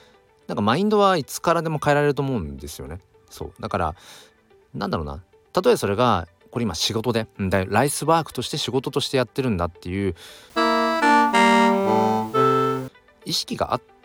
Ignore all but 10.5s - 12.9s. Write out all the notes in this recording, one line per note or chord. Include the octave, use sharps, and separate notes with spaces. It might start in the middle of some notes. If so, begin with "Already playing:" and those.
A#3 E4
A#3 D4
G3 A#3
A2
C3 A4